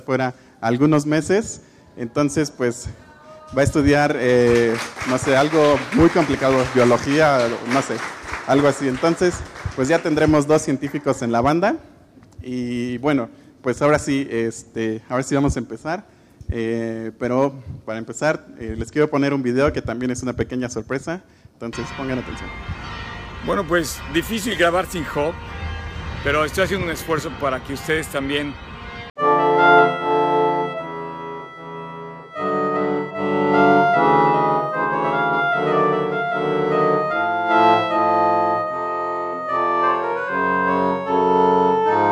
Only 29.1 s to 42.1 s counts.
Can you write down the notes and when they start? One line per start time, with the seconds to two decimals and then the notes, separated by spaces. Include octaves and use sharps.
29.18 F2 D3 F3 D5
29.38 E5
29.58 F5
29.77 E5
29.97 F2 D3 F3
30.76 E2 C#3 E3 E5
31.55 E2 C#3 E3
32.35 G2 D3 F#3 D#5
32.75 E5
33.14 G2 D3 F#3 E5
33.53 F5
33.93 D2 C#3 E3 E5
34.33 D#5
34.73 D2 C#3 E3 C5
34.92 C#5
35.04 E5
35.12 F5
35.32 F5
35.51 D#2 D3 F#3 E5
35.66 D#5
35.72 D5
35.91 E5
36.11 F5
36.31 D#2 D3 F#3 E5
36.71 D#5
37.10 A2 F3 F5
37.50 E5
37.90 A2 F3 D#5
38.69 F2 C3 F3
39.48 F2 C3 F3 D5
39.82 C5
39.87 C#5
40.02 A#4
40.15 B4
40.27 F#2 C#3 F#3 C5
40.67 C#5
41.06 F#2 C#3 F#3 A4
41.85 G#2 F3 D#4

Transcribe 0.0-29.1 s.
fuera algunos meses. Entonces, pues va a estudiar, eh, no sé, algo muy complicado, biología, no sé, algo así. Entonces, pues ya tendremos dos científicos en la banda. Y bueno, pues ahora sí, este, sí vamos a empezar. Eh, pero para empezar, eh, les quiero poner un video que también es una pequeña sorpresa. Entonces, pongan atención. Bueno, pues difícil grabar sin Job, pero estoy haciendo un esfuerzo para que ustedes también